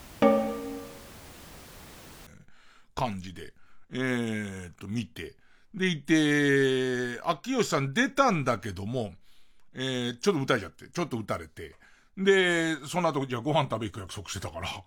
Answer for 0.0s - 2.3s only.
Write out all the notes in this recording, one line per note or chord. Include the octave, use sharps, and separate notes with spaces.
A3 C#4 A#4 C#5 G5 D6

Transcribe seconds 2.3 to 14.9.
ね。感じで。えー、っと、見て。でいて、秋吉さん出たんだけども、えー、ちょっと打たれちゃって、ちょっと打たれて、で、その後、じゃあご飯食べ行く約束してたから、